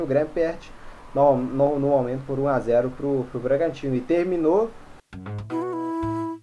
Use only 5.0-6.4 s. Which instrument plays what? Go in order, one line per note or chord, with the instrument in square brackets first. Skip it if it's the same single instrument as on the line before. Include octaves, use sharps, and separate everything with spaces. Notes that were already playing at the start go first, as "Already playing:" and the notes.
[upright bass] F#2
G#2
A2
[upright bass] B2 [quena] E4
[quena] F#4
E4
[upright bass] A2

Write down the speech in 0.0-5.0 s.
O Grêmio perde no, no, no momento por 1 a 0 para o Bragantino e terminou